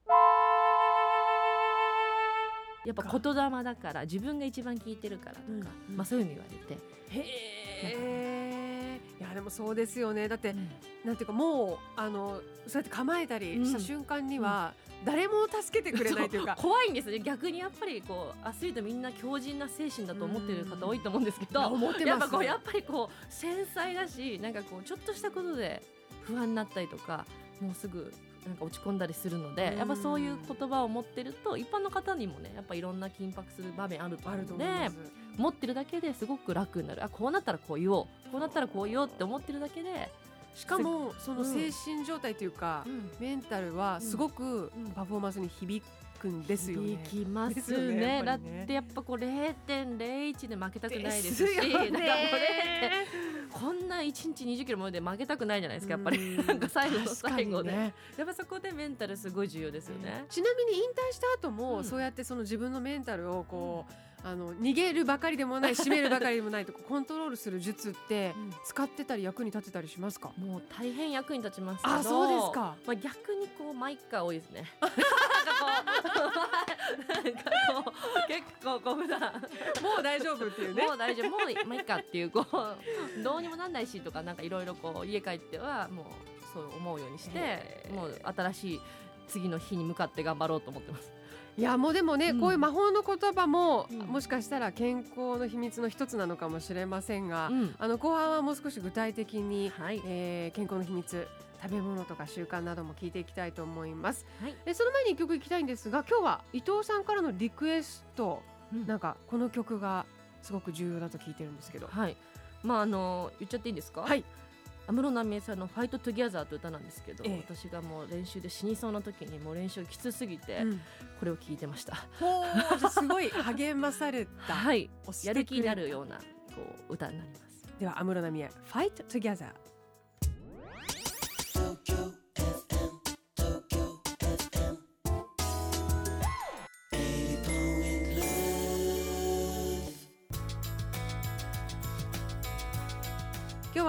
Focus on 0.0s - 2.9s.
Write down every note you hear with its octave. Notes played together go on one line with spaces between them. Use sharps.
A4 F5 B5 C6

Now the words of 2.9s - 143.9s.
やっぱ言霊だから自分が一番聞いてるからとか、うんうん。まあそういうふうに言われて、へえいやでもそうですよね。だって、なんていうかもうあのそうやって構えたりした瞬間には、誰も助けてくれないというか。怖いんですね。逆にやっぱりこうアスリートみんな強靭な精神だと思ってる方多いと思うんですけどやっぱこうやっぱりこう繊細だしなんかこうちょっとしたことで不安になったりとかもうすぐなんか落ち込んだりするので、うん。やっぱそういう言葉を持ってると一般の方にもねやっぱいろんな緊迫する場面あるとあ思うので持ってるだけですごく楽になる。あこうなったらこう言おう。こうなったらこう言おうって思ってるだけで、しかもその精神状態というか、メンタルはすごくうん。パフォーマンスに響くんですよね。響きますねすねねやっだってやっぱこう0.01で負けたくないですしですよねこれ こんな1日20キロもで負けたくないじゃないですかやっぱりなんか最後の最後で、ねやっぱそこでメンタルすごい重要ですよね。ちなみに引退した後も、うんそうやってその自分のメンタルをこう、あの逃げるばかりでもない締めるばかりでもないとコントロールする術って使ってたり役に立てたりしますか、もう大変役に立ちますあそうですか、まあ、逆にこうマイカ多いですね。なんかこう結構こう普段もう大丈夫っていうね。もう大丈夫。もうマイカっていうこうどうにもなんないしとかなんかいろいろこう家帰ってはもうそう思うようにしてもう新しい次の日に向かって頑張ろうと思ってます。いやもうでもね、うん、こういう魔法の言葉も、うん、もしかしたら健康の秘密の一つなのかもしれませんが、うん、あの後半はもう少し具体的に、はい、えー、健康の秘密食べ物とか習慣なども聞いていきたいと思います、はい、えその前に一曲いきたいんですが今日は伊藤さんからのリクエスト、なんかこの曲がすごく重要だと聞いてるんですけど。はい。まああの言っちゃっていいんですか？はい 安室奈美恵さんの「Fight Together という歌なんですけど、ええ、私がもう練習で死にそうな時にもう練習きつすぎて、うん、これを聞いてました。ほうすごい励まされたはい。やる気になるようなこう歌になります。では安室奈美恵「Fight Together」